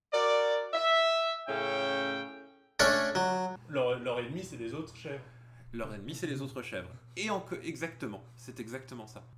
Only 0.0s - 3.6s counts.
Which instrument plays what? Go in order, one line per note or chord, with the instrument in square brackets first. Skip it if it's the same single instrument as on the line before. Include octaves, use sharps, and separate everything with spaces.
[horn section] F#4 A#4 D5
E5
A2 C#3 C#4 A4 G5
[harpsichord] A3 C#4 D4 C#5 D5
F#3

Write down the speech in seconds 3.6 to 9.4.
Leur, leur ennemi, c'est les autres chefs. Leur ennemi, c'est les autres chèvres. Et en co- exactement, c'est exactement ça.